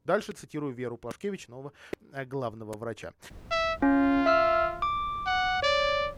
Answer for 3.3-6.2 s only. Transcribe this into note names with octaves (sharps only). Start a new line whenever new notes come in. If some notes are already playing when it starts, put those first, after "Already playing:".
E5
C#4 F4
E5 E6 F6
D6
F#5
C#5 D5